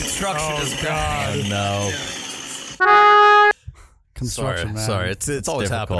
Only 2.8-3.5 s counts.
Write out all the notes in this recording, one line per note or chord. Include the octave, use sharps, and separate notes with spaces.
F#4
G#4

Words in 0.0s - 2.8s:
construction oh, is God. Oh, no.